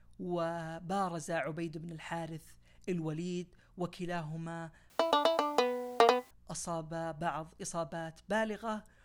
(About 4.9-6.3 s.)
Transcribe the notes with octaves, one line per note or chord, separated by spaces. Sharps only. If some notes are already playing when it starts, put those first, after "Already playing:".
E4
D4
E4
D4
B3
A#3
B3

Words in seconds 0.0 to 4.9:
وبارز عبيد بن الحارث الوليد وكلاهما